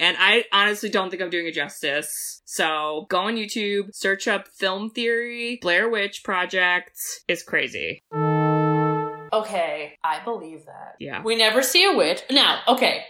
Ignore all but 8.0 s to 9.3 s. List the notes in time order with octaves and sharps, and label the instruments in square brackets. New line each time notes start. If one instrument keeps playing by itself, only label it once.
[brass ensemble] D#3 [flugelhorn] A4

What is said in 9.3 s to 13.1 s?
Okay, I believe that. Yeah. We never see a witch. Now, okay.